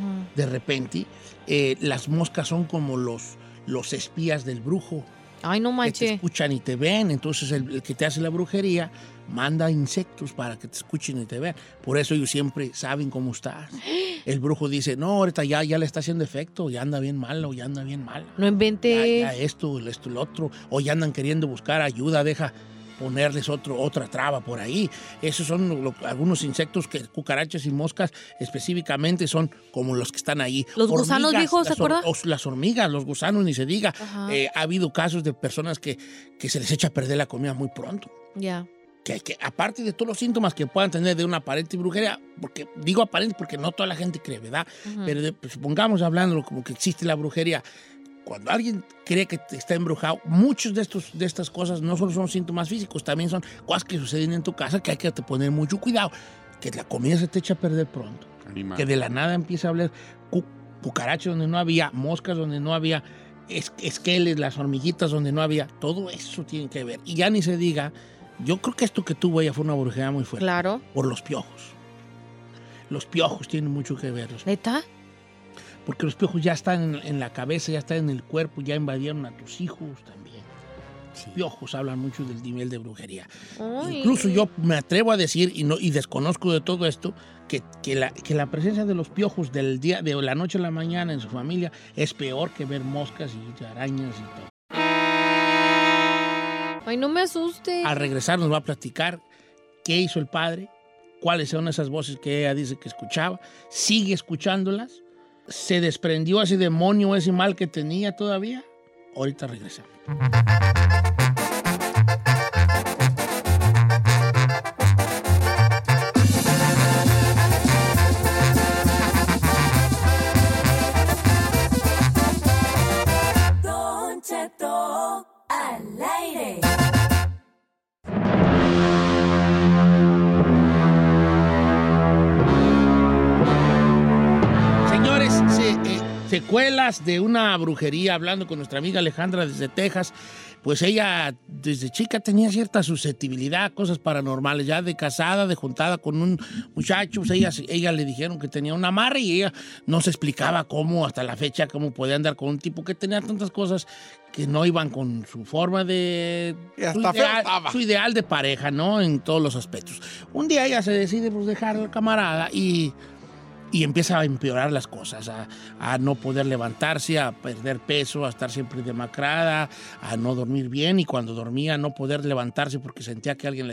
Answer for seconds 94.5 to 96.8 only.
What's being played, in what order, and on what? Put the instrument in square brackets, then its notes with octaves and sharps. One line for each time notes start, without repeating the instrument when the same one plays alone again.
[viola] E3 D#4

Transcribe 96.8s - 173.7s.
Ay, no me asuste. Al regresar nos va a platicar qué hizo el padre, cuáles son esas voces que ella dice que escuchaba, sigue escuchándolas, se desprendió ese demonio, ese mal que tenía todavía. Ahorita regresamos. Secuelas de una brujería, hablando con nuestra amiga Alejandra desde Texas, pues ella desde chica tenía cierta susceptibilidad a cosas paranormales, ya de casada, de juntada con un muchacho, pues ella, ella le dijeron que tenía un amarre y ella no se explicaba cómo hasta la fecha, cómo podía andar con un tipo que tenía tantas cosas que no iban con su forma de... Y hasta su, ideal, su ideal de pareja, ¿no? En todos los aspectos. Un día ella se decide pues, dejar al camarada y y empieza a empeorar las cosas, a, a no poder levantarse, a perder peso, a estar siempre demacrada, a no dormir bien y cuando dormía no poder levantarse porque sentía que alguien la